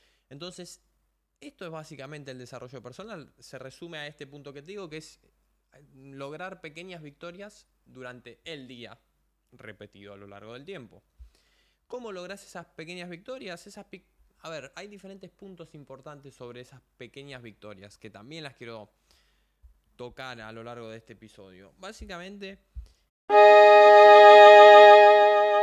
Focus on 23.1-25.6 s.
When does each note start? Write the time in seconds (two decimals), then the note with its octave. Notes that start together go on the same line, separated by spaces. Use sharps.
23.31 G#4 D#5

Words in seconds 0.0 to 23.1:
Entonces, esto es básicamente el desarrollo personal. Se resume a este punto que te digo, que es eh, lograr pequeñas victorias durante el día, repetido a lo largo del tiempo. ¿Cómo logras esas pequeñas victorias? Esas a ver, hay diferentes puntos importantes sobre esas pequeñas victorias que también las quiero tocar a lo largo de este episodio. Básicamente,